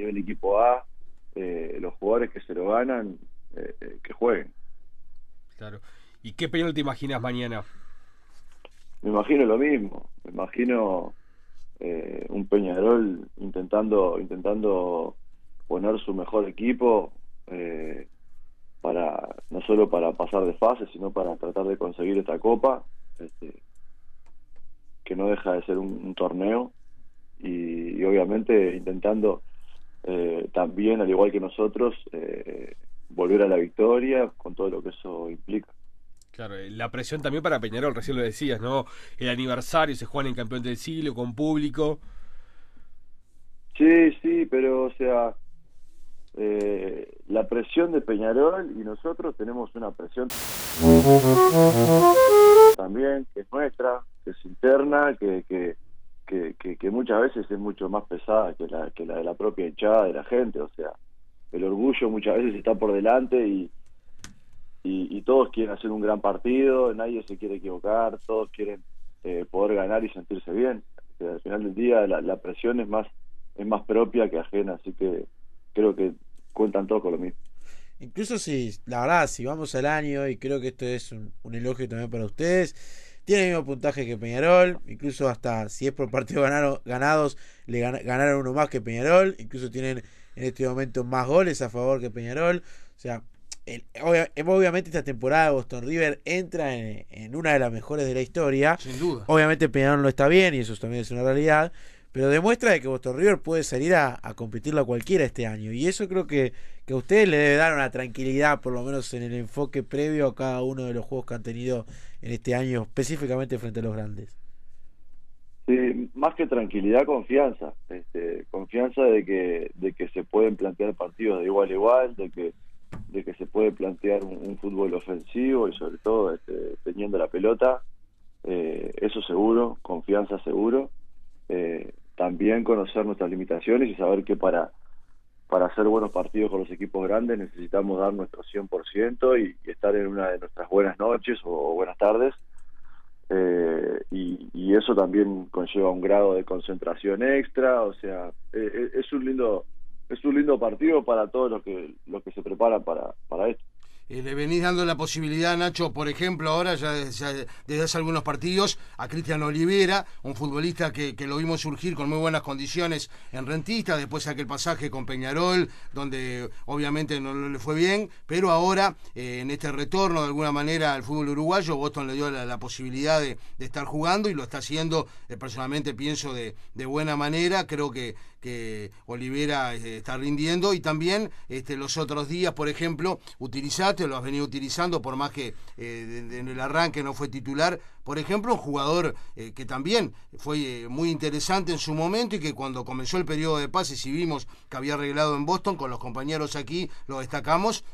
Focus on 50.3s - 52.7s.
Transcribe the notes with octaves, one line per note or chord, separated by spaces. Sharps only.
E2
C#3
C3
F#4
E3
A#2
E3
F4
C5
G#4
A4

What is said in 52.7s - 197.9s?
también que es nuestra, que es interna, que, que, que, muchas veces es mucho más pesada que la, que la de la propia hinchada de la gente, o sea, el orgullo muchas veces está por delante y, y, todos quieren hacer un gran partido, nadie se quiere equivocar, todos quieren eh, poder ganar y sentirse bien. al final del día la, la presión es más es más propia que ajena, así que creo que cuentan todos con lo mismo. Incluso si, la verdad, si vamos al año, y creo que esto es un, elogio también para ustedes, tiene el mismo puntaje que Peñarol, incluso hasta si es por partidos ganados, le ganaron uno más que Peñarol, incluso tienen en este momento más goles a favor que Peñarol. O sea, obviamente esta temporada Boston River entra en, en, una de las mejores de la historia. Sin duda. Obviamente Peñarol no está bien y eso también es una realidad pero demuestra de que Boston River puede salir a, a competirlo a cualquiera este año. Y eso creo que, que a ustedes le debe dar una tranquilidad, por lo menos en el enfoque previo a cada uno de los juegos que han tenido en este año, específicamente frente a los grandes. Sí, más que tranquilidad, confianza. Este, confianza de que, de que se pueden plantear partidos de igual a igual, de que, de que se puede plantear un, fútbol ofensivo y sobre todo este, teniendo la pelota. Eh, eso seguro, confianza seguro. Eh, también conocer nuestras limitaciones y saber que para, para hacer buenos partidos con los equipos grandes necesitamos dar nuestro 100% y, y estar en una de nuestras buenas noches o, buenas tardes. Eh, y, eso también conlleva un grado de concentración extra, o sea, eh, eh, es un lindo es un lindo partido para todos los que los que se preparan para, para esto. Eh, le venís dando la posibilidad, Nacho, por ejemplo, ahora ya, desde hace algunos partidos, a Cristian Olivera, un futbolista que, lo vimos surgir con muy buenas condiciones en Rentista, después aquel pasaje con Peñarol, donde obviamente no le fue bien, pero ahora eh, en este retorno de alguna manera al fútbol uruguayo, Boston le dio la, posibilidad de, estar jugando y lo está haciendo, eh, personalmente pienso, de, buena manera, creo que, Olivera está rindiendo y también este, los otros días, por ejemplo, lo has venido utilizando, por más que eh, en el arranque no fue titular. Por ejemplo, un jugador eh, que también fue eh, muy interesante en su momento y que cuando comenzó el periodo de pases y vimos que había arreglado en Boston, con los compañeros aquí lo destacamos